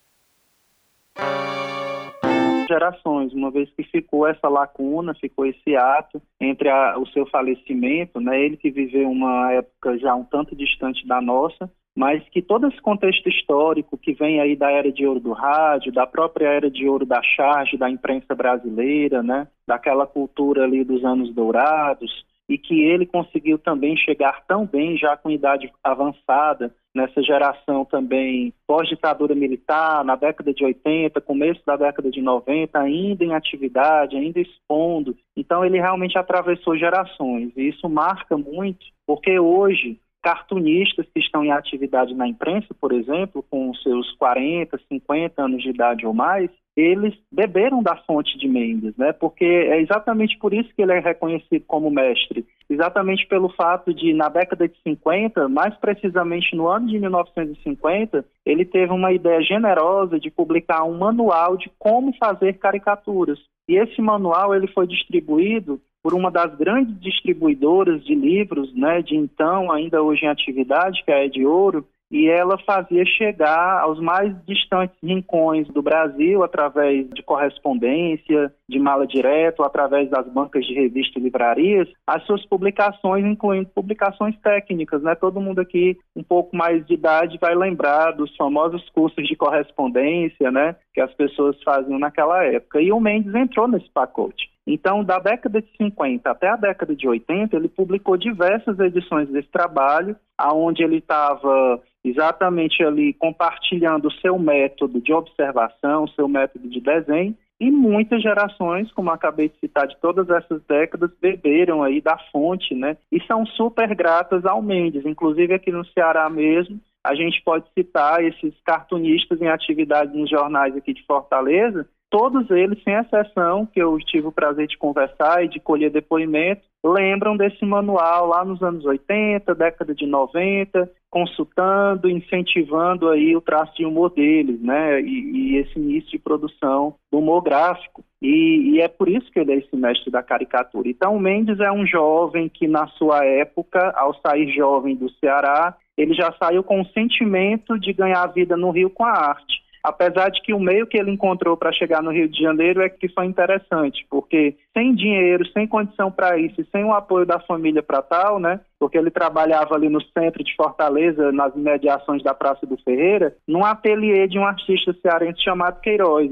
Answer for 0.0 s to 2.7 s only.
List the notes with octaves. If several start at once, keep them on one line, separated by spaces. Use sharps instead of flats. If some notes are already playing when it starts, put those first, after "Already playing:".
C#3 G3 C#5 D5
A#1 C3 C4 E4 A4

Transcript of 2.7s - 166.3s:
gerações, uma vez que ficou essa lacuna, ficou esse ato entre a, o seu falecimento, né, ele que viveu uma época já um tanto distante da nossa, mas que todo esse contexto histórico que vem aí da era de ouro do rádio, da própria era de ouro da charge, da imprensa brasileira, né, daquela cultura ali dos anos dourados, e que ele conseguiu também chegar tão bem já com idade avançada, nessa geração também pós-ditadura militar, na década de 80, começo da década de 90, ainda em atividade, ainda expondo. Então ele realmente atravessou gerações, e isso marca muito, porque hoje cartunistas que estão em atividade na imprensa, por exemplo, com seus 40, 50 anos de idade ou mais, eles beberam da fonte de Mendes, né? Porque é exatamente por isso que ele é reconhecido como mestre. Exatamente pelo fato de, na década de 50, mais precisamente no ano de 1950, ele teve uma ideia generosa de publicar um manual de como fazer caricaturas. E esse manual ele foi distribuído por uma das grandes distribuidoras de livros, né, de então, ainda hoje em atividade, que é a Ed Ouro, e ela fazia chegar aos mais distantes rincões do Brasil através de correspondência, de mala direto, através das bancas de revista e livrarias, as suas publicações, incluindo publicações técnicas, né? Todo mundo aqui um pouco mais de idade vai lembrar dos famosos cursos de correspondência, né, que as pessoas faziam naquela época. E o Mendes entrou nesse pacote. Então, da década de 50 até a década de 80, ele publicou diversas edições desse trabalho, aonde ele estava exatamente ali compartilhando o seu método de observação, o seu método de desenho, e muitas gerações, como acabei de citar, de todas essas décadas, beberam aí da fonte, né? E são super gratas ao Mendes. Inclusive aqui no Ceará mesmo, a gente pode citar esses cartunistas em atividade nos jornais aqui de Fortaleza, todos eles, sem exceção, que eu tive o prazer de conversar e de colher depoimento, lembram desse manual lá nos anos 80, década de 90, consultando, incentivando aí o traço de humor deles, né, e, e esse início de produção do humor gráfico. E, e, é por isso que ele é esse mestre da caricatura. Então, o Mendes é um jovem que, na sua época, ao sair jovem do Ceará, ele já saiu com o sentimento de ganhar vida no Rio com a arte apesar de que o meio que ele encontrou para chegar no Rio de Janeiro é que foi interessante, porque sem dinheiro, sem condição para isso e sem o apoio da família para tal, né? Porque ele trabalhava ali no centro de Fortaleza, nas imediações da Praça do Ferreira, num ateliê de um artista cearense chamado Queiroz.